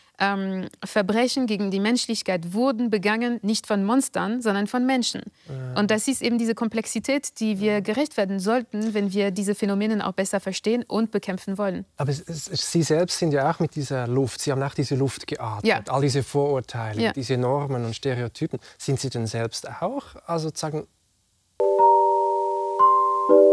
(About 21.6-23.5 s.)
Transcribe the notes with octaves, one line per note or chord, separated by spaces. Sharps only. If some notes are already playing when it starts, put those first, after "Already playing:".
Already playing: G4 B4 D5 A5
A#5
C6
D#4 G4 B4 D5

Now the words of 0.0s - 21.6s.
ähm, Verbrechen gegen die Menschlichkeit wurden begangen, nicht von Monstern, sondern von Menschen. Mhm. Und das ist eben diese Komplexität, die wir gerecht werden sollten, wenn wir diese Phänomene auch besser verstehen und bekämpfen wollen. Aber Sie selbst sind ja auch mit dieser Luft, Sie haben auch diese Luft geatmet, ja. all diese Vorurteile, ja. diese Normen und Stereotypen. Sind Sie denn selbst auch, also sagen,